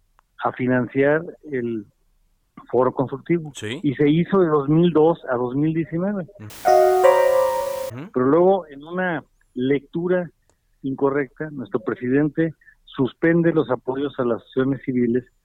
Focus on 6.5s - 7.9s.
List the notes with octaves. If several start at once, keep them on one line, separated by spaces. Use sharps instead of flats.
F#4 D#5 F5 F#5
C5 C#5 A#5 B5 D6